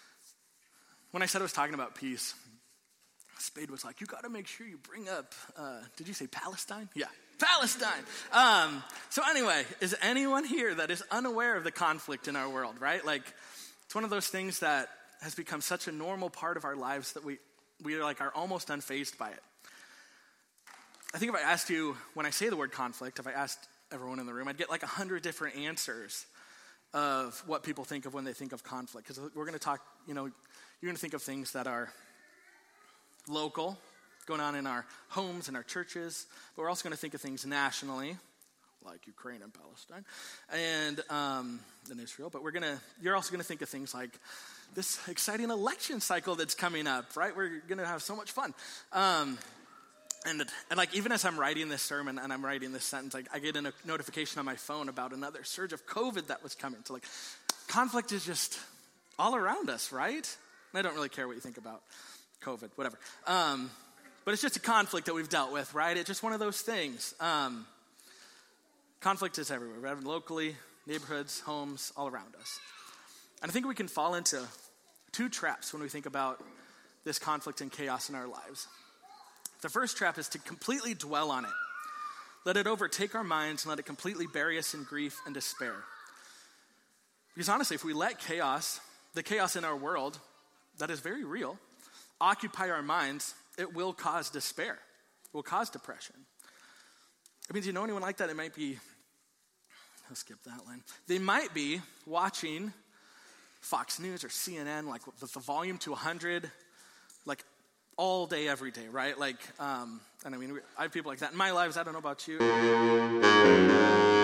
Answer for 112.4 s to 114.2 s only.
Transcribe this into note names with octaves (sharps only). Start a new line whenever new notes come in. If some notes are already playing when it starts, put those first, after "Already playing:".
Already playing: A#2
G#2
F#2
G#2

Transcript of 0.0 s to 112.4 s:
When I said I was talking about peace, Spade was like, You got to make sure you bring up, uh, did you say Palestine? Yeah, Palestine. Um, so, anyway, is anyone here that is unaware of the conflict in our world, right? Like, it's one of those things that has become such a normal part of our lives that we, we are like are almost unfazed by it. I think if I asked you, when I say the word conflict, if I asked everyone in the room, I'd get like a hundred different answers of what people think of when they think of conflict. Because we're going to talk, you know, you're going to think of things that are local, going on in our homes and our churches, but we're also going to think of things nationally, like Ukraine and Palestine, and um, Israel. But we're to, you're also going to think of things like this exciting election cycle that's coming up, right? We're going to have so much fun. Um, and, and like even as I'm writing this sermon and I'm writing this sentence, like I get a notification on my phone about another surge of COVID that was coming. So like conflict is just all around us, right? And I don't really care what you think about COVID, whatever. Um, but it's just a conflict that we've dealt with, right? It's just one of those things. Um, conflict is everywhere. It locally, neighborhoods, homes, all around us. And I think we can fall into two traps when we think about this conflict and chaos in our lives. The first trap is to completely dwell on it. Let it overtake our minds and let it completely bury us in grief and despair. Because honestly, if we let chaos, the chaos in our world, that is very real, occupy our minds, it will cause despair. It will cause depression. I mean, do you know anyone like that? It might be, I'll skip that line. They might be watching Fox News or CNN, like with the volume to 100, like all day, every day, right? Like, um, and I mean, I have people like that in my lives. I don't know about you.